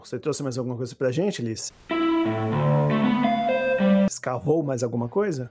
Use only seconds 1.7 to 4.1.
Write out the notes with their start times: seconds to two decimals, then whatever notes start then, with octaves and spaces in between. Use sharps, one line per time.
1.91 E4
2.26 A2
2.52 D2
2.91 A3
3.04 B3
3.24 F5
3.49 C5
3.80 G3